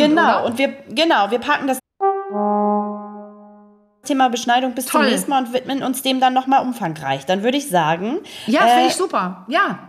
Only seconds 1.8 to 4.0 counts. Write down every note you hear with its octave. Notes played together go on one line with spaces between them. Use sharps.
G4
G#3